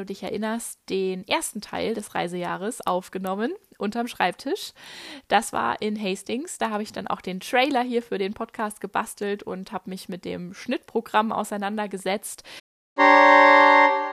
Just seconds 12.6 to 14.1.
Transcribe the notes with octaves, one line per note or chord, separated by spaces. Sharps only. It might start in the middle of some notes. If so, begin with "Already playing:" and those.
D4 G4 C#5 A#5 C6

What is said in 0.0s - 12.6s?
dich erinnerst, den ersten Teil des Reisejahres aufgenommen unterm Schreibtisch. Das war in Hastings. Da habe ich dann auch den Trailer hier für den Podcast gebastelt und habe mich mit dem Schnittprogramm auseinandergesetzt.